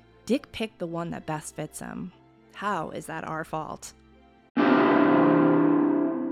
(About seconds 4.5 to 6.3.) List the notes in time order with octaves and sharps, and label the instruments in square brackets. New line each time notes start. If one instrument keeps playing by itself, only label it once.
[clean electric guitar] C4 D4 E4 F4 G4 C5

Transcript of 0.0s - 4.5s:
Dick picked the one that best fits him. How is that our fault?